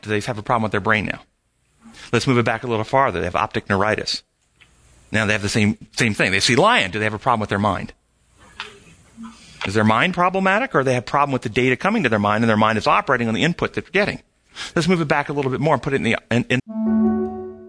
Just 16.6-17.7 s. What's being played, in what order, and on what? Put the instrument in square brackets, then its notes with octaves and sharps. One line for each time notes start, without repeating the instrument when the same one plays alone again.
[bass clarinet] A3
[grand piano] F#4
F#4